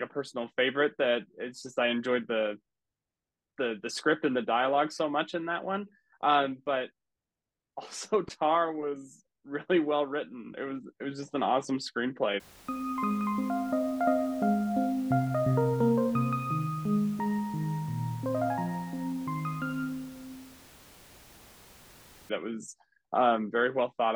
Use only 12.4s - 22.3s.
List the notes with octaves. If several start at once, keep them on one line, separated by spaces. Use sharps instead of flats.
C4 D#6
C6
G#3 D#6
D#6
C6
C4
F5
C4 D#5
F5
C4 D#5
G#3 F5
C4
C3 F5
D#5
C3
A#4
A#3 A#4
C5
C3 D#6
D#6
D#3
G#3
G#3 A#5
D#3
A#2
C4 C5
D#5
F5
G#5
F3 A#5
C4
D#3 C6
D#6
C4 F6